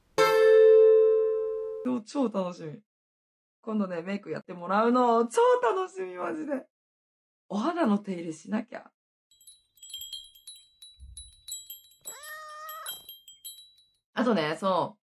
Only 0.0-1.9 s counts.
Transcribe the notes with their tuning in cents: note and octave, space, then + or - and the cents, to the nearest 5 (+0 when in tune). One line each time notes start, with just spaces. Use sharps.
A4 +0 C5 +0